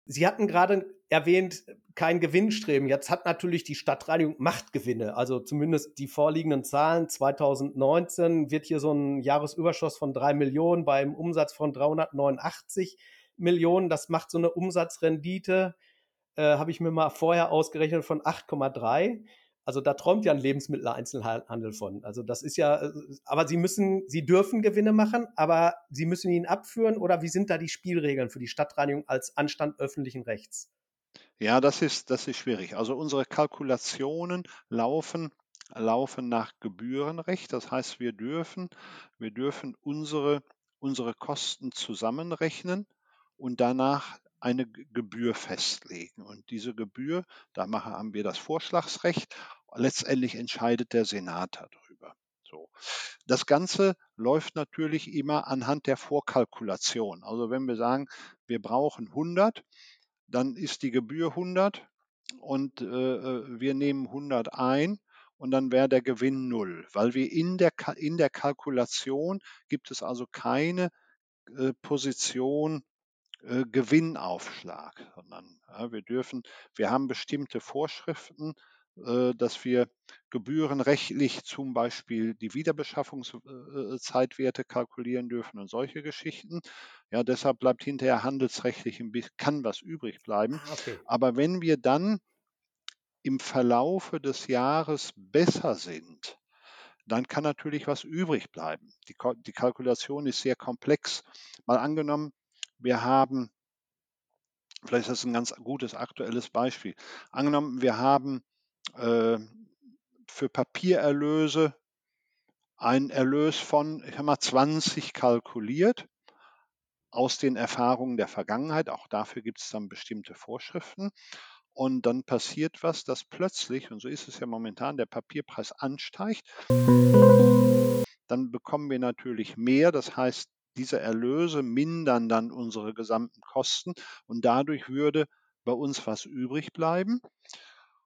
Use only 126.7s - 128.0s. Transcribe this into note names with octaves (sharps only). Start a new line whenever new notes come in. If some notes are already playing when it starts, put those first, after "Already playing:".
Already playing: B2 C5
B2 B4
G#3 B4
C5
B4
B3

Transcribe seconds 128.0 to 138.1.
Dann bekommen wir natürlich mehr. Das heißt, diese Erlöse mindern dann unsere gesamten Kosten und dadurch würde bei uns was übrig bleiben.